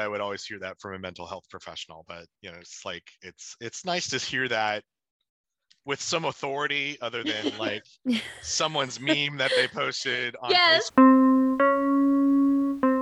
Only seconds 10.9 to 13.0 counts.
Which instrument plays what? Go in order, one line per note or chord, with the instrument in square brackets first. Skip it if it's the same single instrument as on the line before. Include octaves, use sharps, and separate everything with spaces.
[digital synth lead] C4
C#4
C4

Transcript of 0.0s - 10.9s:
I would always hear that from a mental health professional, but you know, it's like it's it's nice to hear that with some authority other than like someone's meme that they posted on yes